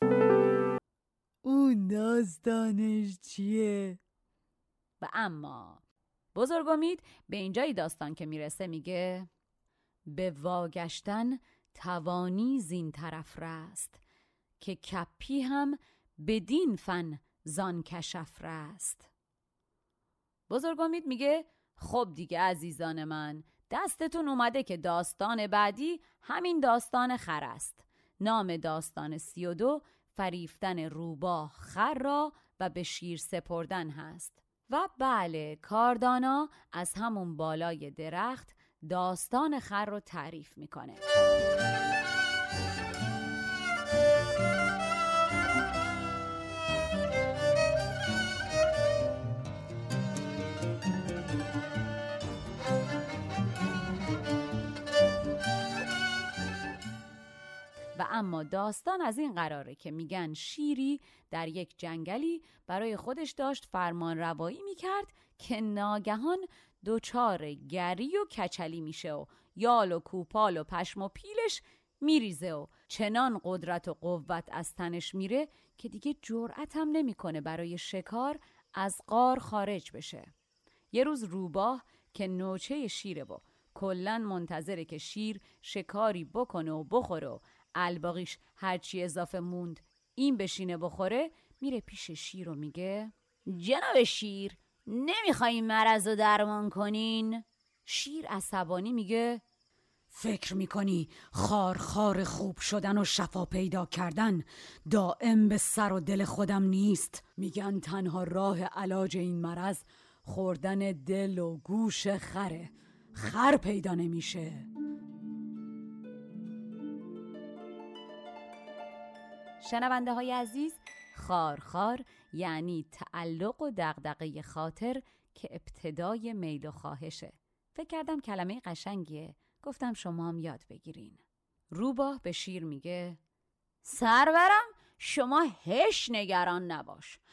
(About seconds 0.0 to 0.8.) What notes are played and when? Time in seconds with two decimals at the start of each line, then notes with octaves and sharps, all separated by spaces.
0.02 C3 G3 B3 A4
0.11 B4
0.21 A4
0.30 G4